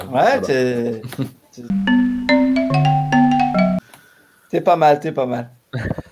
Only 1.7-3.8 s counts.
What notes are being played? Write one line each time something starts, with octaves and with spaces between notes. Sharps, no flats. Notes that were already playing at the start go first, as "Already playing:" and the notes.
Already playing: G3
B3
C4 D5
E5
D3 F#5
G5
B3 G5
G5
F#5
F#3 E5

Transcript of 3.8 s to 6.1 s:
t'es pas mal, t'es pas mal.